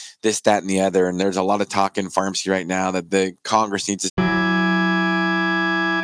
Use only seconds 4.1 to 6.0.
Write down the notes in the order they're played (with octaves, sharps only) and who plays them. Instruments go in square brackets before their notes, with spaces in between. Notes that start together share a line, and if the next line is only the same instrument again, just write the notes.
[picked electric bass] F#3 [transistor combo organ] E4 G#5 D6